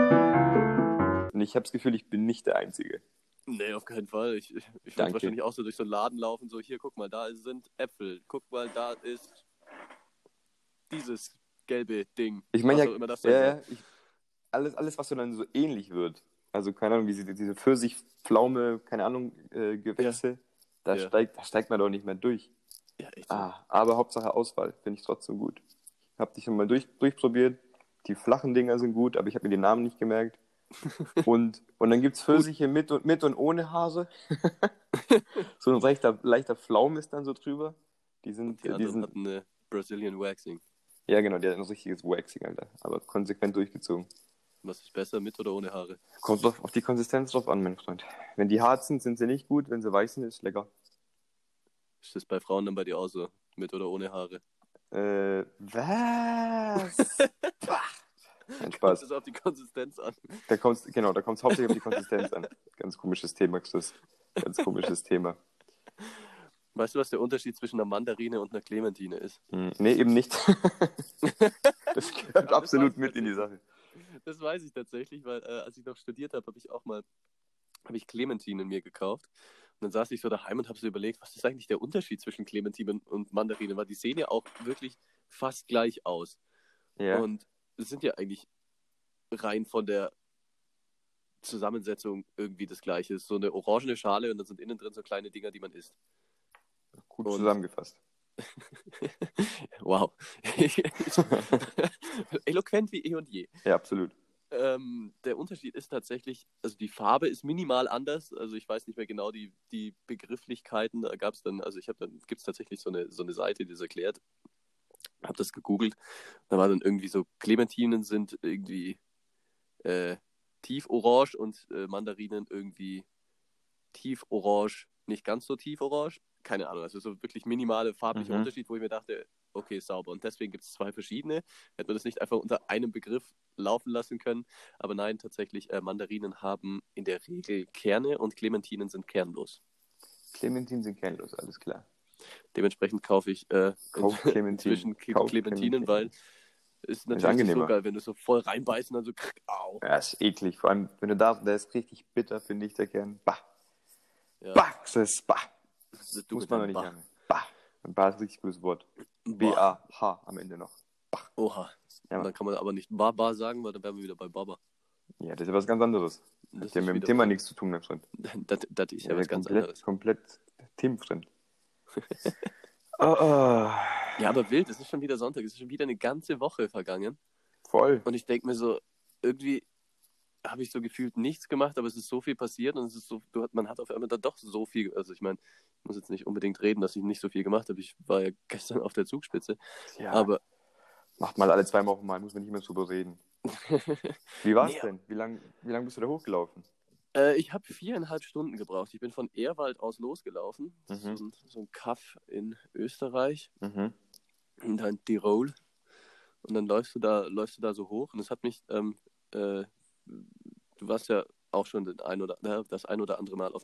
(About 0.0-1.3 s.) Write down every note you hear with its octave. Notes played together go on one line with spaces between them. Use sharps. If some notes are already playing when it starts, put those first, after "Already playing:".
Already playing: B3 D5
E3
C#2
A3
E3
F#2